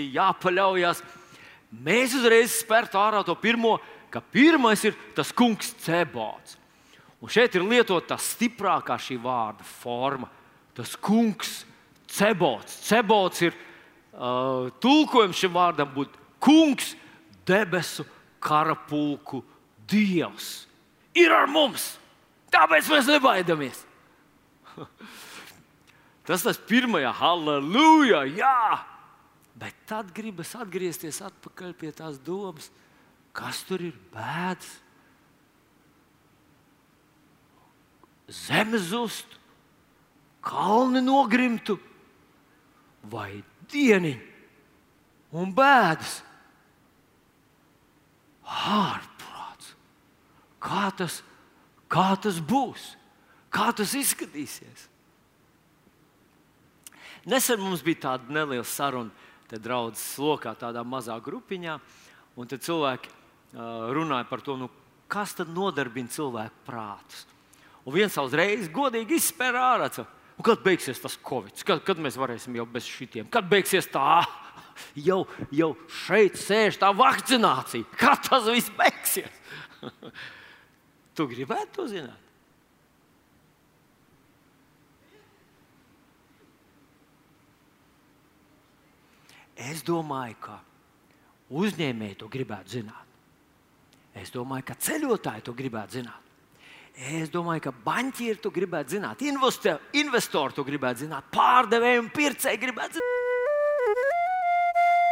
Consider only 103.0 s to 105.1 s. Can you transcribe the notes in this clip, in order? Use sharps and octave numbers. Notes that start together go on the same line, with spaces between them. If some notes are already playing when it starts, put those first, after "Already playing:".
Already playing: B4
D5
B4
G#4
B4
C#5
F5
F#5
F5
F5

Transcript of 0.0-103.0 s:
jāpaļaujas, mēs uzreiz spērtu ārā to pirmo, ka pirmais ir tas kungs Cebots. Un šeit ir lietota tā stiprākā šī vārda forma. Tas kungs, cebots. Cebots ir uh, tulkojums šim vārdam būt kungs, debesu karapulku dievs. Ir ar mums, tāpēc mēs nebaidamies. tas tas pirmajā halleluja, jā! Bet tad gribas atgriezties atpakaļ pie tās domas, kas tur ir bēdas zeme zustu, kalni nogrimtu vai dieniņi un bēdas. Ārprāts! Kā tas, kā tas būs? Kā tas izskatīsies? Nesen mums bija tāda neliela saruna, te draudzes lokā, tādā mazā grupiņā, un tad cilvēki uh, runāja par to, nu, kas tad nodarbina cilvēku prātus. Un viens uzreiz godīgi izspēra ārā. Un kad beigsies tas covid, kad, kad mēs varēsim jau bez šitiem, kad beigsies tā, jau, jau šeit sēž tā vakcinācija, kad tas viss beigsies? tu gribētu to zināt? Es domāju, ka uzņēmēji to gribētu zināt. Es domāju, ka ceļotāji to gribētu zināt. Es domāju, ka banķieri to gribētu zināt, investori to gribētu zināt, pārdevēji un pircēji gribētu